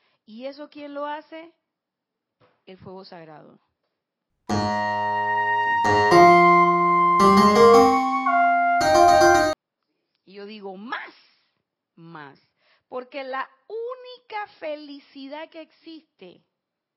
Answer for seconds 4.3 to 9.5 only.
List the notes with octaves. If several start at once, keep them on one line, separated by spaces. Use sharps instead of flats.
G#2 A#5
G#2
F3 C6
C6
G3
G#3
A#3
C4 C#6
F5
D#4 G5
F4
D#4
F4
D#4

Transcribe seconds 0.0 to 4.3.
¿Y eso quién lo hace? El fuego sagrado.